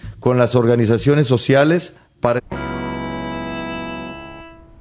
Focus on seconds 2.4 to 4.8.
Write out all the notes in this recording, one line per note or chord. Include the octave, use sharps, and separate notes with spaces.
C#2 F#3 B3 E4 F6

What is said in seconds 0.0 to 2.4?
con las organizaciones sociales, para